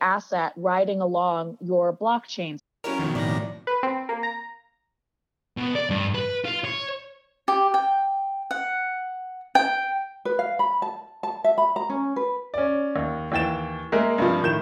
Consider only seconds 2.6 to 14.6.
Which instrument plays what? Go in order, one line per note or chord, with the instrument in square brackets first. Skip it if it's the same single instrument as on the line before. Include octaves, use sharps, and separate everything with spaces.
[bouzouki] F#3 E4 C#5 [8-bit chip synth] C#4 A#4
[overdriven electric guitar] F2 B2 [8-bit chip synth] D#3
[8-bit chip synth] A2 D#3 A#6 [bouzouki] D5
[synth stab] B4
C4
A#3
A#5
[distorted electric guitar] B2
D5
G2
B4
F4
C#5
[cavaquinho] G4
G5
F#5
G5
[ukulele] B4
F5
B5
A5
A5
E5
B5
A#5
C#4
B4
[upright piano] C#4 D5
D#2
D#2 E3 G5 A6 E7
G#3 A#3 A#4 E5
G2 C3 F3
A2 D#3 G6 E7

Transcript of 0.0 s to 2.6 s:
asset riding along your blockchain